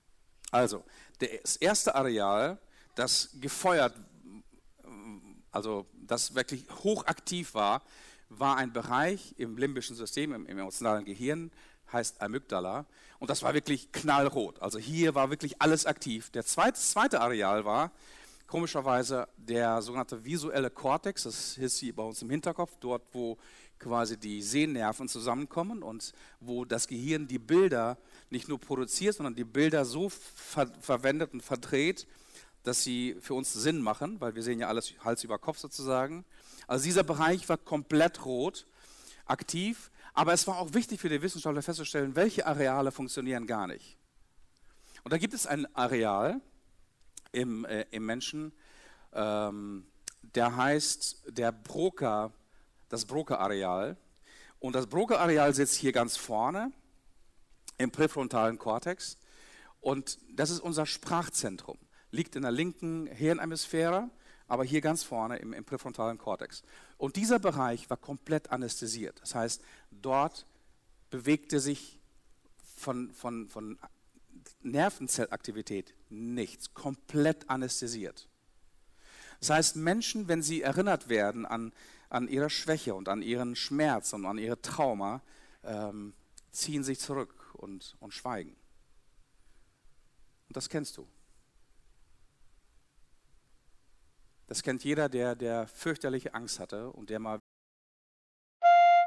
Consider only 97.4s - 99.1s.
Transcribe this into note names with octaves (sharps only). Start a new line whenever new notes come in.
F5